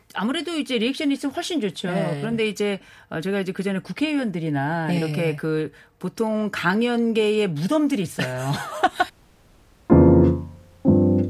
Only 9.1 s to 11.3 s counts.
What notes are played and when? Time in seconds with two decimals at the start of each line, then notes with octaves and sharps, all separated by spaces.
9.90 F2 C#3 E3 A#3 F4
10.85 G2 F3 C4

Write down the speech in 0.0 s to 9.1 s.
아무래도 이제 리액션이 있으면 훨씬 좋죠. 네. 그런데 이제 어, 제가 이제 그 전에 국회의원들이나 네. 이렇게 그 보통 강연계에 무덤들이 있어요.